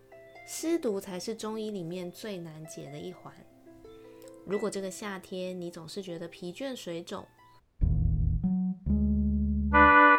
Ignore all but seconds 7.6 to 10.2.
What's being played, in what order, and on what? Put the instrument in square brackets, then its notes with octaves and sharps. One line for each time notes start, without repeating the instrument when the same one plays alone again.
[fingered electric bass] E1 A1 D#2
F#3
D2 G#3
[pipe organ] D4 B4